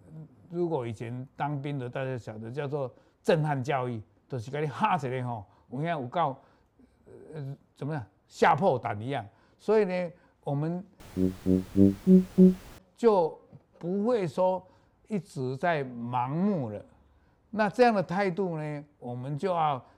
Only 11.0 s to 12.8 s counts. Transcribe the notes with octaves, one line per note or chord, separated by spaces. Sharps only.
F#2
F#2
G2
F#3
F#3